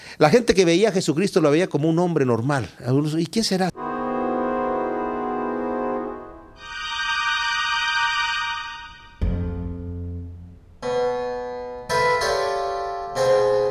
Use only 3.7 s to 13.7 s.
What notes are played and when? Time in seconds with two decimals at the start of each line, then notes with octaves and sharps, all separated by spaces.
3.76 D#3 B3 E4 F#4 G#4 C5
6.53 A#5 D6 D#6 F#6 G6
9.22 F2
10.83 B2
11.90 F4 A4 B4 E5 G5
12.21 F4 G4 A4 C#5 D5 G5
13.16 B2 C4 G#4 G5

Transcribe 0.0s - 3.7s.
la gente que veía a Jesucristo lo veía como un hombre normal. ¿Y quién será?